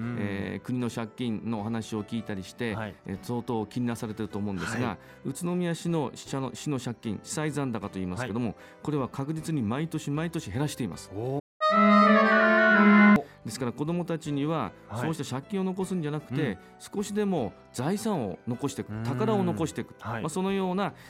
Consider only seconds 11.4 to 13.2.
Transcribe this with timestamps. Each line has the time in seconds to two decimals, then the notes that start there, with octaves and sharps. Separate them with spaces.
11.61 D#5
11.72 G#3 E5
11.89 D#5
12.06 A3 D5
12.15 C#5
12.23 G4
12.32 F#4
12.41 F4
12.58 F#4
12.75 G#3 E4
12.86 F4
12.98 F#4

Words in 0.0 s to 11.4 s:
えー、国の借金の話を聞いたりして、はい、え相当気になされていると思うんですが、はい、宇都宮市の市の市の借金市債残高と言いますけども、これは確実に毎年毎年減らしています。